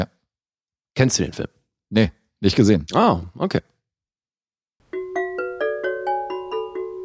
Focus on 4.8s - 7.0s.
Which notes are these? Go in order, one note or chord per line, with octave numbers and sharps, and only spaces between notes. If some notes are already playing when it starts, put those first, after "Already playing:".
F#4
F#4 F5
B4
A4 D5
F#4 C#5
C#5 G#5
F#4 B5
A4 B5
F#4